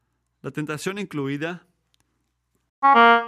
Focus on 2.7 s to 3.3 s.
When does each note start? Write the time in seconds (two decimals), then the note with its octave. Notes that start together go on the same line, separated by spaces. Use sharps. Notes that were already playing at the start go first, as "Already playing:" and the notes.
2.83 C#4
2.95 A#3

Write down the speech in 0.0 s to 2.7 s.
la tentación incluida,